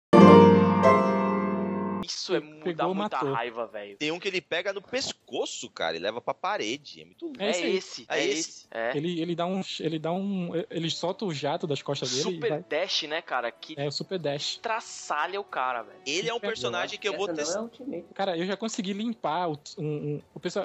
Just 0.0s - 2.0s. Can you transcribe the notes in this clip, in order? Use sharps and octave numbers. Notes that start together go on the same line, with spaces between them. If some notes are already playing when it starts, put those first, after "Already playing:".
G2 F3 A#3 D5
C5
A#4 D5
C5 E5